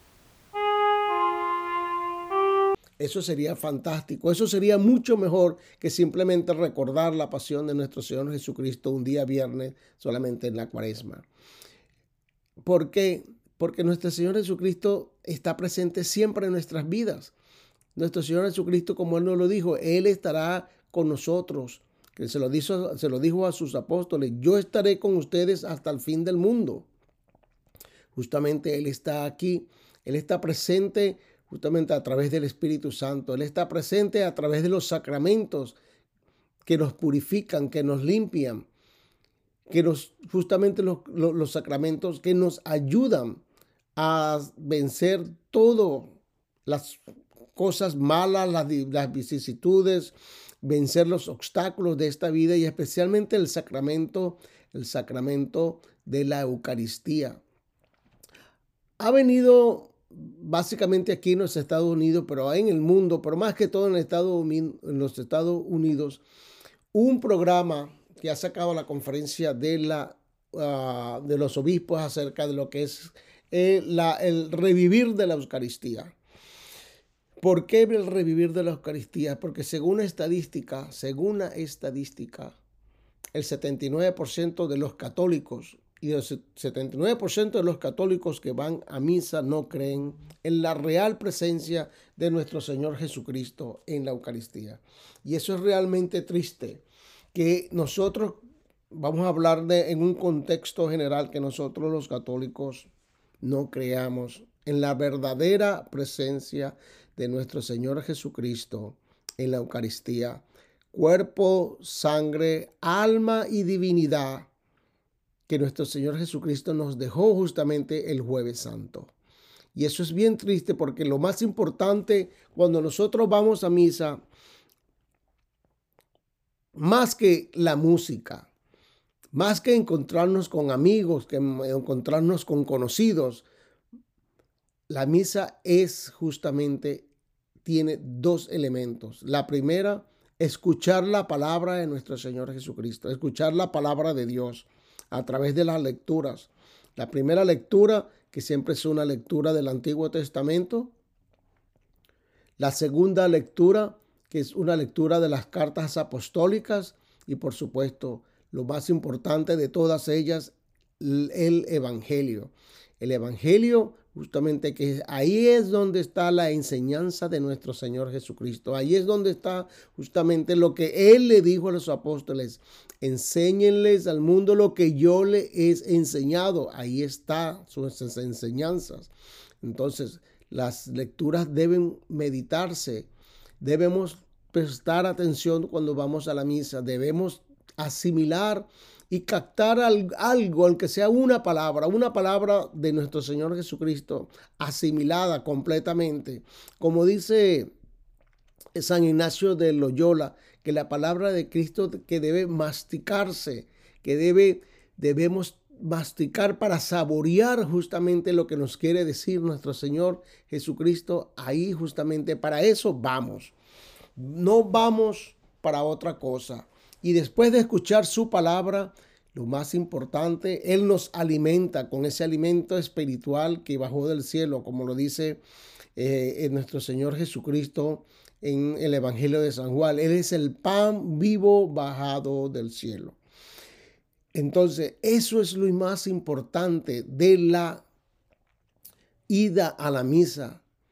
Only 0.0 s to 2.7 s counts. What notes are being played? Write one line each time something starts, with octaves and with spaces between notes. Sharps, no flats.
G#4
F4
G4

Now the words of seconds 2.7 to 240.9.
Eso sería fantástico. Eso sería mucho mejor que simplemente recordar la pasión de nuestro Señor Jesucristo un día viernes solamente en la cuaresma. ¿Por qué? Porque nuestro Señor Jesucristo está presente siempre en nuestras vidas. Nuestro Señor Jesucristo, como Él nos lo dijo, Él estará con nosotros que se lo, dijo, se lo dijo a sus apóstoles, yo estaré con ustedes hasta el fin del mundo. Justamente Él está aquí, Él está presente justamente a través del Espíritu Santo, Él está presente a través de los sacramentos que nos purifican, que nos limpian, que nos, justamente los, los, sacramentos que nos ayudan a vencer todo las cosas malas, las, las vicisitudes, vencer los obstáculos de esta vida y especialmente el sacramento, el sacramento de la Eucaristía. Ha venido básicamente aquí en los Estados Unidos, pero en el mundo, pero más que todo en, en los Estados Unidos, un programa que ha sacado la conferencia de, la, ah, de los obispos acerca de lo que es eh, la, el revivir de la Eucaristía. ¿Por qué el revivir de la Eucaristía? Porque según estadística, según la estadística, el 79% de los católicos y el 79% de los católicos que van a misa no creen en la real presencia de nuestro Señor Jesucristo en la Eucaristía. Y eso es realmente triste, que nosotros, vamos a hablar de en un contexto general, que nosotros los católicos no creamos en la verdadera presencia de nuestro Señor Jesucristo en la Eucaristía, cuerpo, sangre, alma y divinidad que nuestro Señor Jesucristo nos dejó justamente el jueves santo. Y eso es bien triste porque lo más importante cuando nosotros vamos a misa, más que la música, más que encontrarnos con amigos, que encontrarnos con conocidos, la misa es justamente, tiene dos elementos. La primera, escuchar la palabra de nuestro Señor Jesucristo, escuchar la palabra de Dios a través de las lecturas. La primera lectura, que siempre es una lectura del Antiguo Testamento. La segunda lectura, que es una lectura de las cartas apostólicas. Y por supuesto, lo más importante de todas ellas, el Evangelio. El Evangelio Justamente que ahí es donde está la enseñanza de nuestro Señor Jesucristo. Ahí es donde está justamente lo que Él le dijo a los apóstoles. Enséñenles al mundo lo que yo le he enseñado. Ahí está sus enseñanzas. Entonces, las lecturas deben meditarse. Debemos prestar atención cuando vamos a la misa. Debemos asimilar y captar algo, aunque sea una palabra, una palabra de nuestro Señor Jesucristo, asimilada completamente. Como dice San Ignacio de Loyola, que la palabra de Cristo que debe masticarse, que debe, debemos masticar para saborear justamente lo que nos quiere decir nuestro Señor Jesucristo. Ahí justamente para eso vamos. No vamos para otra cosa. Y después de escuchar su palabra, lo más importante, Él nos alimenta con ese alimento espiritual que bajó del cielo, como lo dice eh, en nuestro Señor Jesucristo en el Evangelio de San Juan. Él es el pan vivo bajado del cielo. Entonces, eso es lo más importante de la ida a la misa.